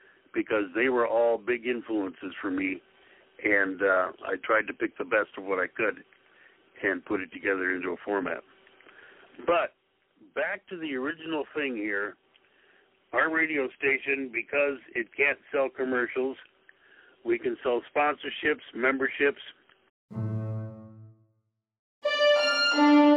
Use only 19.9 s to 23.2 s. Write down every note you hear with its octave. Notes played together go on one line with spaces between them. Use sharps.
A2
D5
F6
D4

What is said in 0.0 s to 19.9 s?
because they were all big influences for me, and uh, I tried to pick the best of what I could and put it together into a format. But back to the original thing here, our radio station, because it can't sell commercials, we can sell sponsorships, memberships,